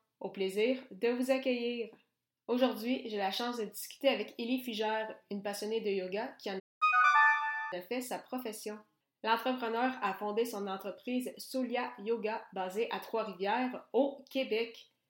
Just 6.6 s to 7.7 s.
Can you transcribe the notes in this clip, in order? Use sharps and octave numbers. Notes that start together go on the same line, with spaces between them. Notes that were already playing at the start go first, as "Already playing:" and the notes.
D#6
F#5
D6
A5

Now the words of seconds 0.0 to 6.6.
Au plaisir de vous accueillir. Aujourd'hui, j'ai la chance de discuter avec Élie Fugère, une passionnée de yoga qui en